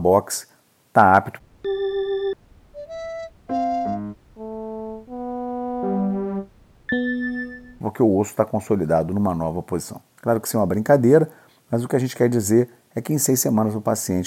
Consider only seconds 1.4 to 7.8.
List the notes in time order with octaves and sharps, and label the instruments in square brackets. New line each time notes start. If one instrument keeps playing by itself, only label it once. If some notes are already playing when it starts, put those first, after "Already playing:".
[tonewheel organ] G4 A6
[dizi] D5
E5
[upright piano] C4 [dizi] F5
[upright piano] G#2
[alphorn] A3
B3
[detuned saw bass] G3
[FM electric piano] B3 A6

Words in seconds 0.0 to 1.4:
boxe, está apto